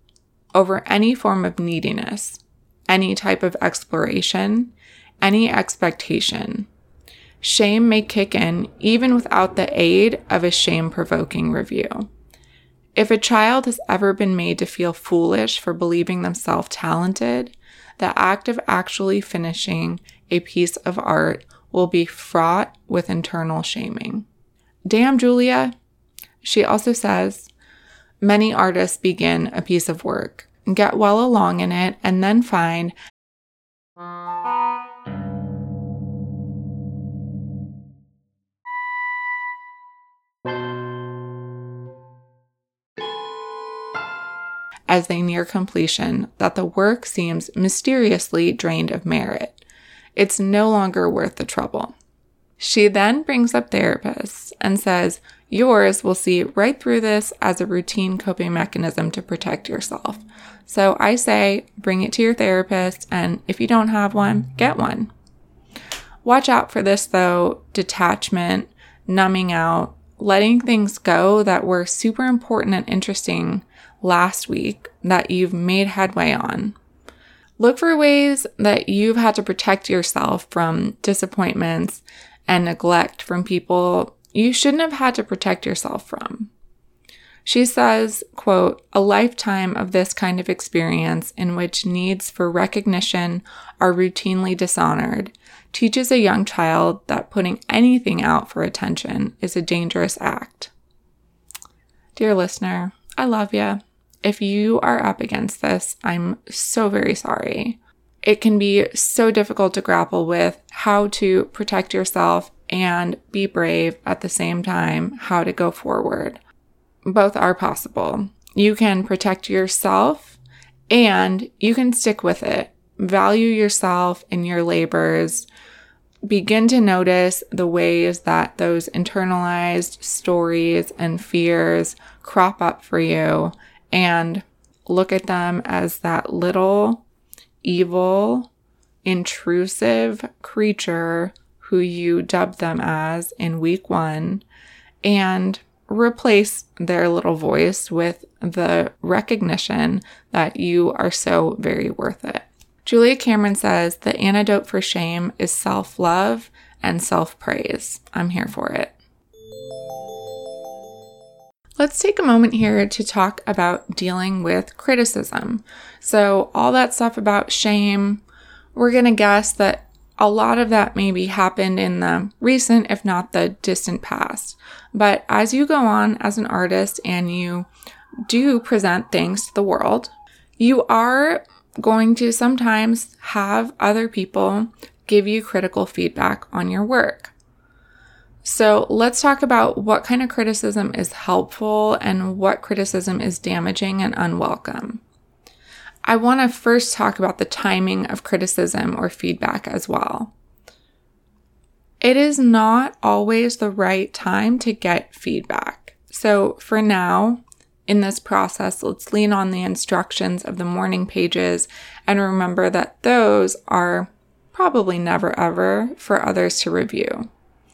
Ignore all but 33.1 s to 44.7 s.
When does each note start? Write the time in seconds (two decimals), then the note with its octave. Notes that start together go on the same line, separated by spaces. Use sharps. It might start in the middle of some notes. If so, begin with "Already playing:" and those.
33.98 F3
34.26 A5
34.44 B3 A#5
35.06 C#2 G2
38.66 B5
40.45 B2 C5 A5 C6 G6
42.98 A4 B4 G#5 C6
43.95 F5 A5 F6